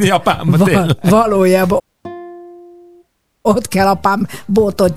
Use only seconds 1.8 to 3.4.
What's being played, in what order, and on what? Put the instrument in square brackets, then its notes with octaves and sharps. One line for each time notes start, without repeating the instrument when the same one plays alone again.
[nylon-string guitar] F4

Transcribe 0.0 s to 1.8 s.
Japánban Val- valójában